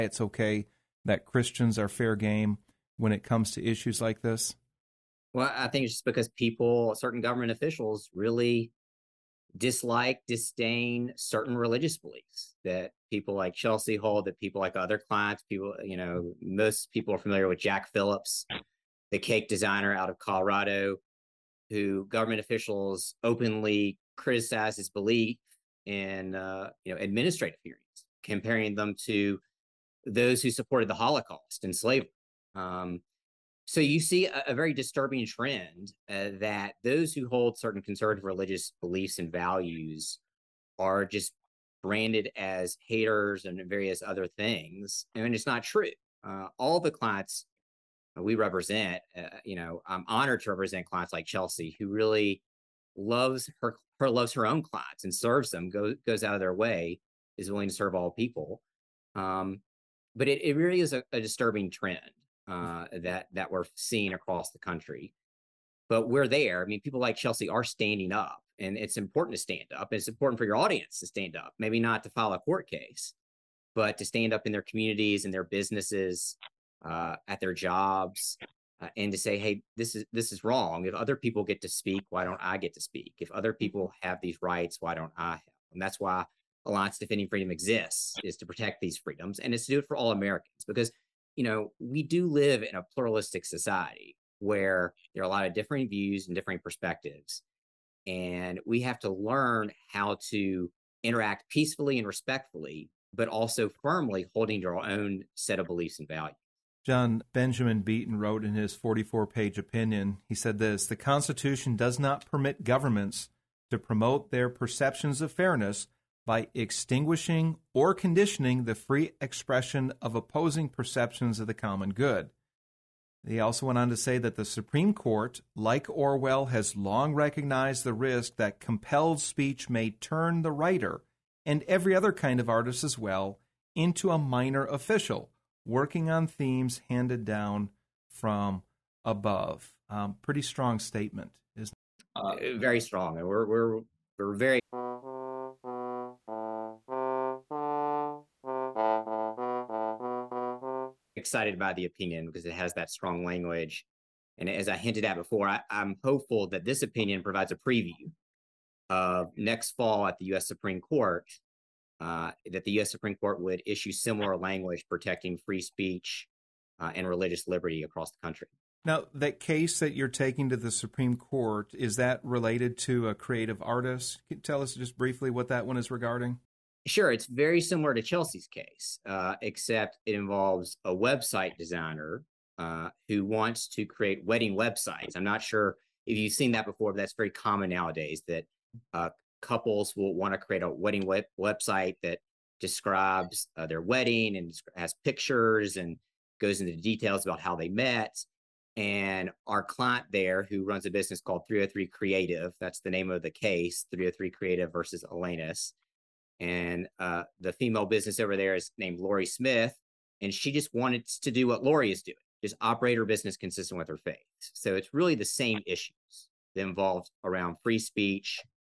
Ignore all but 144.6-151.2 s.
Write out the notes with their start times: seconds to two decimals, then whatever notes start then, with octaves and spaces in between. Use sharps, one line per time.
144.73 B2
145.03 C3
145.65 B2
146.28 A2
146.89 C3
147.51 D3
148.45 C3
148.76 A2
149.06 A2
149.38 B2
149.69 A2
150.00 B2
150.31 B2
150.62 C3